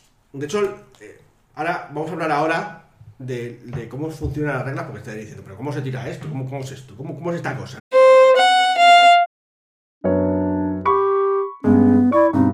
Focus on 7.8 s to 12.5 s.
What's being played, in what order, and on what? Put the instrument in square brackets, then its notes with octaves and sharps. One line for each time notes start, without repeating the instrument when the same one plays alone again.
[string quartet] C5
F#5
F5
[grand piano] F#2 B3 C#5 [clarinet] D4
[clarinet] G4 [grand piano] B5 C#6
[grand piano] G2 G#3 [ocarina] B3 [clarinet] C#4
[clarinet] E4 [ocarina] D5 [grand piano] C#6
[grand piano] G2 B2 [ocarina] C4 [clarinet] D#4